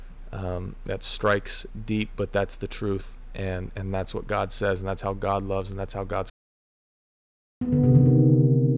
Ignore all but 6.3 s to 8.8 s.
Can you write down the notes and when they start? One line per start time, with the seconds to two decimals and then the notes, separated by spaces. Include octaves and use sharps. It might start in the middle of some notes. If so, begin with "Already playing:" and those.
7.61 B3
7.72 D3
7.83 C3
7.95 D#3
8.06 D3